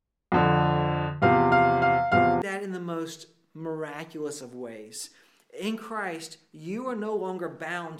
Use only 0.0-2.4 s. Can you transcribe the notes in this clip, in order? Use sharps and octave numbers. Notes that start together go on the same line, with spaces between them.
F2 D3 F3
E2 C3 F3 F5
F5
F5
E2 C3 F3 F5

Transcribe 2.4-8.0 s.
that in the most miraculous of ways. In Christ, you are no longer bound